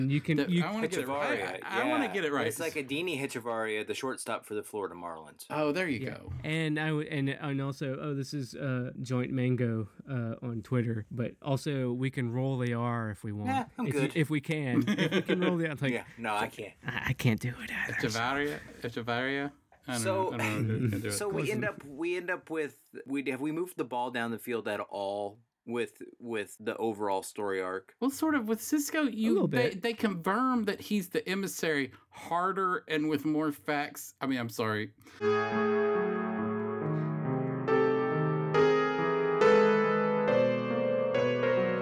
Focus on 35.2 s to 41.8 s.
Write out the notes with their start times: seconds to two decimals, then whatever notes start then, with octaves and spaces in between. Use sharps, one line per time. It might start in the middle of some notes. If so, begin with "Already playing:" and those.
Already playing: A2 G#4
35.52 A3
35.95 F#3
36.38 A2
36.82 D#3
37.25 C3
37.68 C3 G4 A4
38.12 D#3
38.54 C4 G#4 A#4
38.99 E3
39.41 G#3 A4 B4
39.84 G#3
40.28 B2 C5 D5
40.71 A#3
41.14 B2 B4 C#5
41.43 A#4 C5
41.57 F#3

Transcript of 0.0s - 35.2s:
and you can- The- you- I want to get it right. Hitchevaria, I, want to get it right. It's like Adeiny Hechavarria, the shortstop for the Florida Marlins. oh, there you go. And I w- and and also oh this is uh, joint mango uh, on Twitter, but also we can roll the R if we want. Nah, I'm if, you- good. if we can, if we can roll the R. Like Yeah, no, I can't. I, I can't do it either. Echevarria. Echevarria. I don't So- know. Don't know. I can't do it. So we end up we end up with we have we moved the ball down the field at all with with the overall story arc. Well, sort of with Sisko, you they, they confirm that he's the emissary harder and with more facts. I mean, I'm sorry.